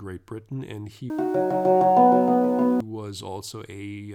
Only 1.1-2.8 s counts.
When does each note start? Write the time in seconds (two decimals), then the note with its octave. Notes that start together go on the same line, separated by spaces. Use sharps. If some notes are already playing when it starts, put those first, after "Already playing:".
Already playing: D#4
1.18 F#4
1.34 F#3
1.50 F#3
1.65 F#3
1.81 F#3
1.97 B3
2.12 F#3
2.28 B3
2.44 B4
2.59 B3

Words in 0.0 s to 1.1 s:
Great Britain, and he